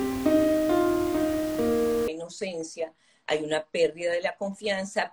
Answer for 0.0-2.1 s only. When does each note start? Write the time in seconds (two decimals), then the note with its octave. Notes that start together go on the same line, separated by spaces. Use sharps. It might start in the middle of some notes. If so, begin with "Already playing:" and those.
Already playing: C4 G4
0.26 D#4
0.69 F4
1.14 D#4
1.58 A#3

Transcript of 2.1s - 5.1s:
inocencia, hay una pérdida de la confianza,